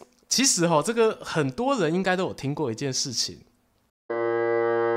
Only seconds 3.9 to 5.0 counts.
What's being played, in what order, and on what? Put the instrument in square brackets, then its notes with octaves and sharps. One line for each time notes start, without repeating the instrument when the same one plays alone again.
[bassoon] A#2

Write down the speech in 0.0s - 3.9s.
其实哈，这个很多人应该都有听过一件事情，